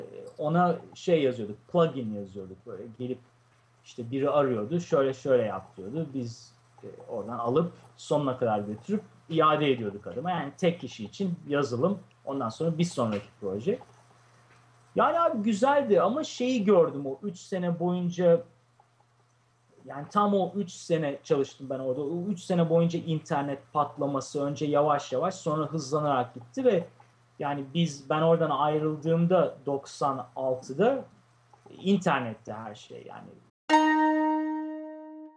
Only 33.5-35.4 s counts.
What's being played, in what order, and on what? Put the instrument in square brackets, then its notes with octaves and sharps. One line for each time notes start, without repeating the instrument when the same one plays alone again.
[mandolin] D#4 A#5